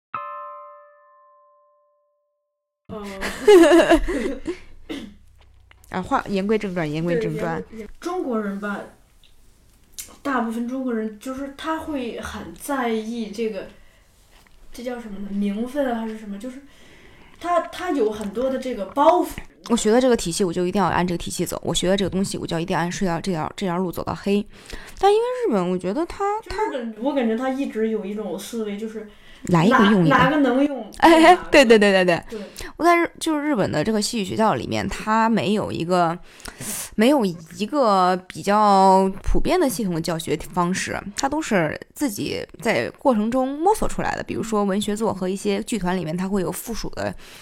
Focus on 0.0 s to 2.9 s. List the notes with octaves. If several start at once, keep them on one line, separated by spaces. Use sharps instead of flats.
D5 C6 D#6 E6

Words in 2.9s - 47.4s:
哦，啊，话言归正传，言归正传。。中国人吧，大部分中国人就是他会很在意这个，这叫什么呢？名分啊还是什么？就是他他有很多的这个包袱。我学的这个体系，我就一定要按这个体系走；我学的这个东西，我就一定按这条这条这条路走到黑。但因为日本，我觉得他他，我感觉他一直有一种思维，就是来一个用一个哪个。个能用？哎对对对对，对，我在日就是日本的这个戏剧学校里面，它没有一个没有一个比较普遍的系统的教学方式，它都是自己在过程中摸索出来的。比如说文学作和一些剧团里面，它会有附属的